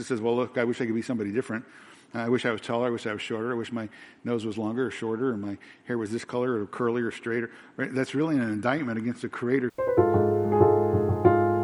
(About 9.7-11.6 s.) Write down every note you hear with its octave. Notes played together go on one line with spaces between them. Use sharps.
C5
B4
G#2 F4 A4
G#2
G#3
G#3
G#4
G#2 F4 A4
G#3
G#2
G#2
G#2 F4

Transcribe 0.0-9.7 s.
that says, "Well, look, I wish I could be somebody different. I wish I was taller. I wish I was shorter. I wish my nose was longer or shorter, or my hair was this color or curly or straighter." Right? That's really an indictment against the Creator